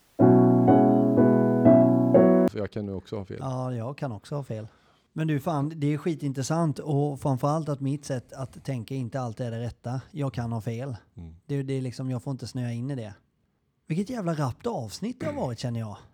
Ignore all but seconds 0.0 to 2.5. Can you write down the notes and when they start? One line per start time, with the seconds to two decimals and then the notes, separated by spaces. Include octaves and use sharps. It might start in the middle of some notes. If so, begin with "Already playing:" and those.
0.19 B2 F#3 C#4 E4
0.68 B2 G#3 C#4 E4 F#5
1.17 B2 G#3 B3 E4
1.65 B2 F#3 C#4 E4 E5
2.14 F#3 B3 E4 C#5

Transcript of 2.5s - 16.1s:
kan, jag kan ju också ha fel. Ja, jag kan också ha fel. Men du, fan, det är skitintressant och framförallt att mitt sätt att tänka inte alltid är det rätta. Jag kan ha fel. Mm. Det, det är liksom, jag får inte snöa in i det. Vilket jävla rappt avsnitt det har varit känner jag.